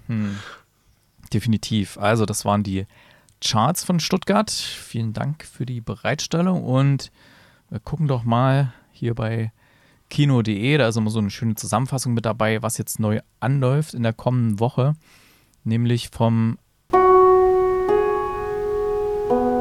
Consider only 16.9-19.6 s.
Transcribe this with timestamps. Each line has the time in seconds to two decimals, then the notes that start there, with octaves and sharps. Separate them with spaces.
16.93 F#4
17.88 G#4
19.30 B3